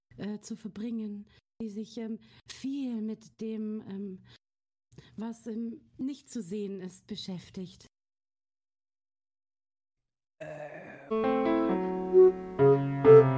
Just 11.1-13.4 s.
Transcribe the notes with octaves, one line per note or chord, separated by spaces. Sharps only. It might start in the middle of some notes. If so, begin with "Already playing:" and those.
Already playing: A3
C4
E4
F#3
F#4
C#3 G#4
C3 A4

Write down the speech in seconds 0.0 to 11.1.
äh, zu verbringen, die sich ähm, viel mit dem, ähm, was nicht zu sehen ist, beschäftigt. Äh,